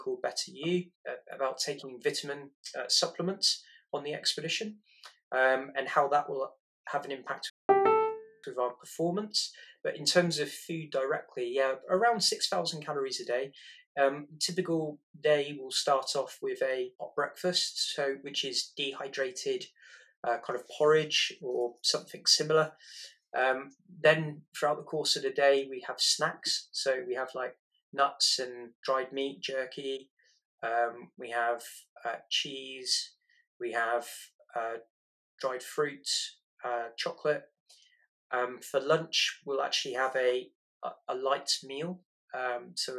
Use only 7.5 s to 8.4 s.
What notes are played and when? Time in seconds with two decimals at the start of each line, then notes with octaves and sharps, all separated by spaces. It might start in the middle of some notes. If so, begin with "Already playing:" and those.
7.69 G4
7.85 A4